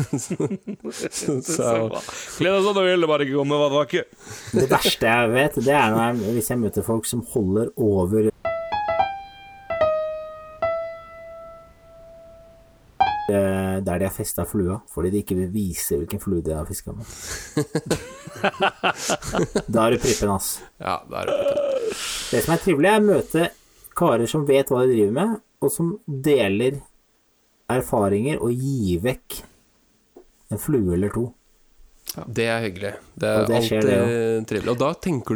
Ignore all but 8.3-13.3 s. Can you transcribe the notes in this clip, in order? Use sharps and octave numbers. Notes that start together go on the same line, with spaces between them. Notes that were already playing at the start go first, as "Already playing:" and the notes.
E5
G#5
E5
G5
E5
D#5
E5
G5
G#5